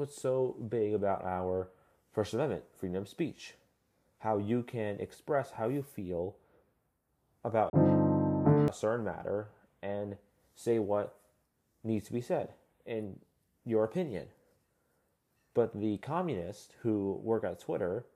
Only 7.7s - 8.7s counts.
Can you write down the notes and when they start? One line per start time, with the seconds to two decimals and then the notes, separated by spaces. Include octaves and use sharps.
7.73 G2 D3 F3 C4 D#4
8.45 D3 A3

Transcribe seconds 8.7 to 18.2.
a certain matter and say what needs to be said in your opinion. But the communists who work at Twitter